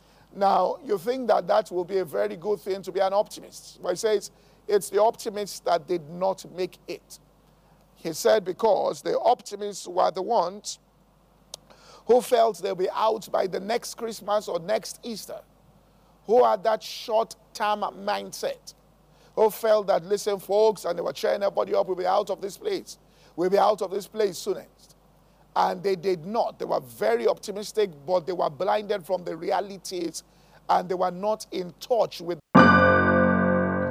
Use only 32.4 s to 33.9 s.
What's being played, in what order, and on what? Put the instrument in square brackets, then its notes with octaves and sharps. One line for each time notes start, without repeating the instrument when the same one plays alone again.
[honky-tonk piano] F#1 D6 F#6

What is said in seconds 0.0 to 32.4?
Now, you think that that will be a very good thing to be an optimist. But he says it's the optimists that did not make it. He said because the optimists were the ones who felt they'll be out by the next Christmas or next Easter, who had that short term mindset, who felt that, listen, folks, and they were cheering everybody up, we'll be out of this place. We'll be out of this place soonest. And they did not. They were very optimistic, but they were blinded from the realities and they were not in touch with